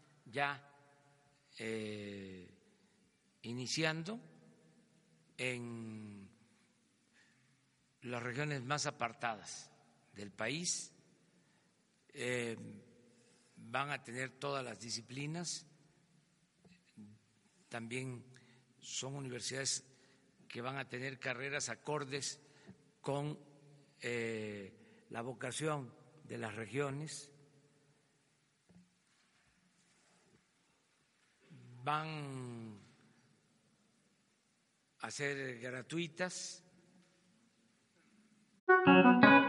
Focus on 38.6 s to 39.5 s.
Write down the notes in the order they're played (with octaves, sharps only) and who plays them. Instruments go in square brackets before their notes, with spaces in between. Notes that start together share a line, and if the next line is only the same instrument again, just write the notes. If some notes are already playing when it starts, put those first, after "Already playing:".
[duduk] F#4
[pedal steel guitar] F#3 [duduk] C#4
[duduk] B3
[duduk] G#3 [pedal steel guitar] C#4 B4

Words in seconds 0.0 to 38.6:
ya eh, iniciando en las regiones más apartadas del país. Eh, van a tener todas las disciplinas, también son universidades que van a tener carreras acordes con eh, la vocación de las regiones, van a ser gratuitas